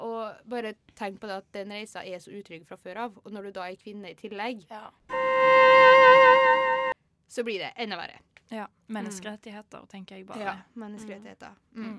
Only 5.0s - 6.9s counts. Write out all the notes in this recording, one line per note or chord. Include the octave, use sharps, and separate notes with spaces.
C5 A#5